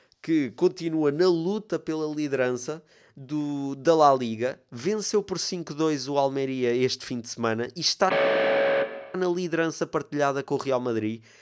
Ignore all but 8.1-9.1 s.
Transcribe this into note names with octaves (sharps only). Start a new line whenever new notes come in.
G4 A4 C#5 D#5 E5 G5